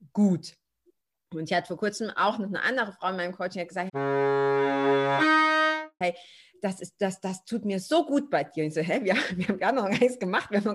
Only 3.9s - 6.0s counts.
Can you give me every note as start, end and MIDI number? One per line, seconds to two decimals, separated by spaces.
3.95 5.16 49
5.18 5.80 63